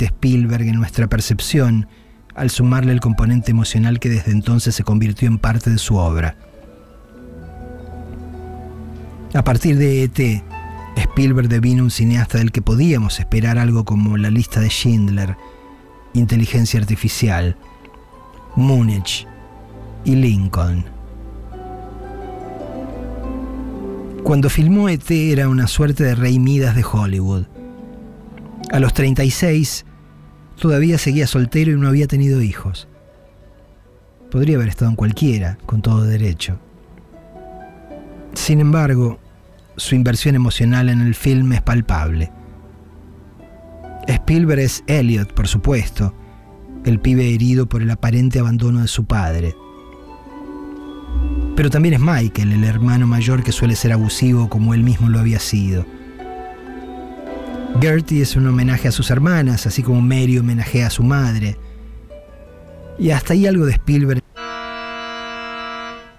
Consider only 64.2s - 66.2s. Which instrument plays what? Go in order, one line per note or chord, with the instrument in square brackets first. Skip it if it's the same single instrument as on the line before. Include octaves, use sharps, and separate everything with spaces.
[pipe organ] A#3 E4 E6 F#6